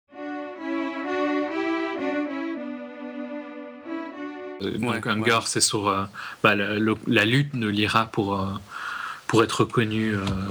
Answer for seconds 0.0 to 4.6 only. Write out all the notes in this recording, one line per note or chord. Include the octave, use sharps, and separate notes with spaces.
D4 F#4
C#4 E4
D4 F#4
E4 G4
D4 F#4
C#4 E4
B3 D4
C#4 E4
D4 F#4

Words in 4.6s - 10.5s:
Donc Ouais, Hunger, ouais. c'est sur euh, bah, le- la lutte de l'IRA pour. Pour être reconnu euh,